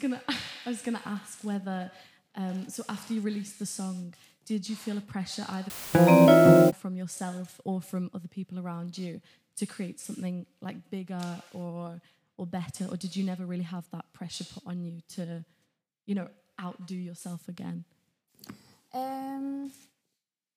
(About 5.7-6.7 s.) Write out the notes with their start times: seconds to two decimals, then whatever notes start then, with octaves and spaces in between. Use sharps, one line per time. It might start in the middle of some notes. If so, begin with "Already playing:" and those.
5.95 E3 F3
6.07 C4 D5 A#5
6.28 D#4 F4 C#5 E5
6.45 D#3 F3 C4